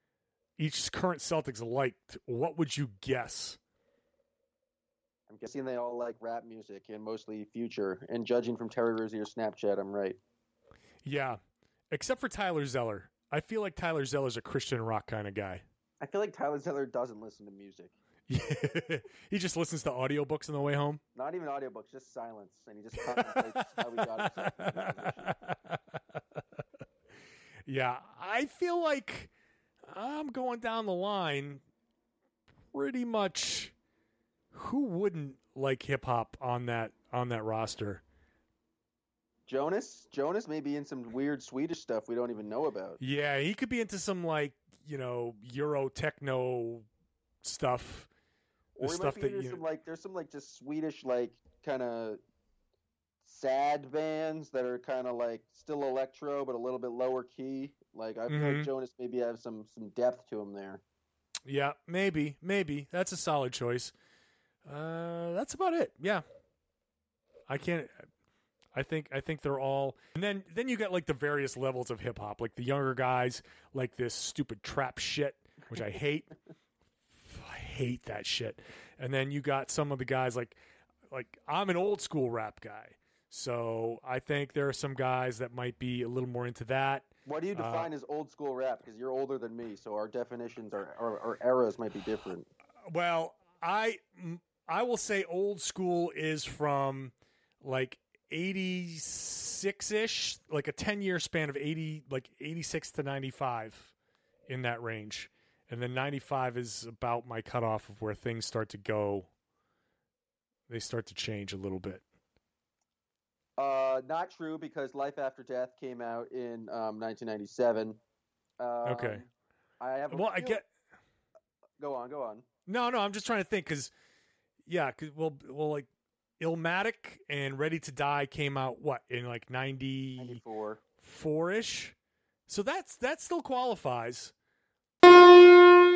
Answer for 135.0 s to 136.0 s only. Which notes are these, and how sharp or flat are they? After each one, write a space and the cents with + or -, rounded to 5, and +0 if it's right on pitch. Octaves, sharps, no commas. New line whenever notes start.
F4 +25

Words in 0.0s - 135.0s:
each current Celtics liked, what would you guess? I'm guessing they all like rap music and mostly Future. And judging from Terry Rozier's Snapchat, I'm right. Yeah, except for Tyler Zeller. I feel like Tyler Zeller's a Christian rock kind of guy. I feel like Tyler Zeller doesn't listen to music. he just listens to audiobooks on the way home. Not even audiobooks, just silence, and he just contemplates how he got himself. in that position. Yeah, I feel like I'm going down the line pretty much who wouldn't like hip hop on that on that roster? Jonas, Jonas may be in some weird Swedish stuff we don't even know about. Yeah, he could be into some like, you know, Euro techno stuff. Or stuff that you some like there's some like just Swedish like kind of sad bands that are kind of like still electro but a little bit lower key. Like I feel Mhm. like Jonas maybe have some some depth to him there. Yeah, maybe, maybe. That's a solid choice. Uh, that's about it. Yeah. I can't I think I think they're all and then then you got like the various levels of hip hop, like the younger guys like this stupid trap shit, which I hate. I hate that shit. And then you got some of the guys like like I'm an old school rap guy. So I think there are some guys that might be a little more into that. What do you define as old school rap? Because you're older than me, so our definitions are our eras might be different. Well, I I will say old school is from like 86ish, like a 10 year span of 80 like 86 to 95 in that range. And then 95 is about my cutoff of where things start to go they start to change a little bit. Uh, not true because Life After Death came out in um, 1997. Um, Okay. I have. A Well, I get Go on, go on. No, no, I'm just trying to think cuz yeah, cuz well well like Illmatic and Ready to Die came out what in like 90 94. four ish. So that's that still qualifies.